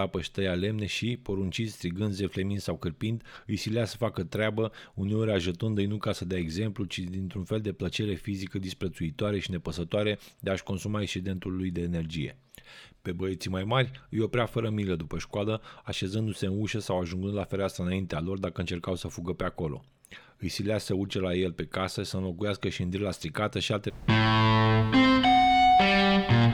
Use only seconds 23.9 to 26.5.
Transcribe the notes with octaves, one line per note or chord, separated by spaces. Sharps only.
A2
C4
F#5
G3
A#2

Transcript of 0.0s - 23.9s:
apă și tăia lemne și, porunciți, strigând, zeflemind sau cârpind, îi silea să facă treabă, uneori ajutându-i nu ca să dea exemplu, ci dintr-un fel de plăcere fizică disprețuitoare și nepăsătoare de a-și consuma excedentul lui de energie. Pe băieții mai mari îi oprea fără milă după școală, așezându-se în ușă sau ajungând la fereastră înaintea lor dacă încercau să fugă pe acolo. Îi silea să urce la el pe casă, să înlocuiască și la stricată și alte